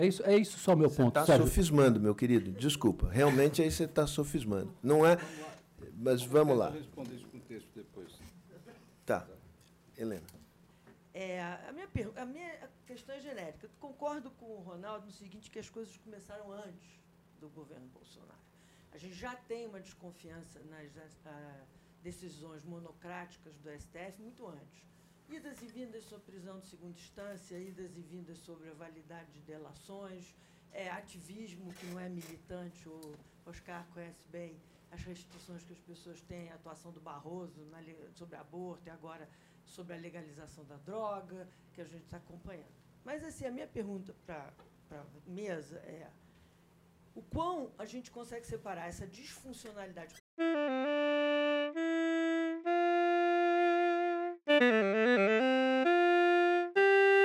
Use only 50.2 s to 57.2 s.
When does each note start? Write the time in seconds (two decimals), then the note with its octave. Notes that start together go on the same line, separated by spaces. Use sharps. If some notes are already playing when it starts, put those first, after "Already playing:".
50.39 E4
50.54 D4
50.69 C4
50.85 D4
51.75 E4
52.66 F4
54.48 D4
54.60 B3
54.71 A3
54.82 G3
54.93 A3
55.05 B3
55.17 G3
55.28 A3
55.40 C4
55.85 F4
56.76 G4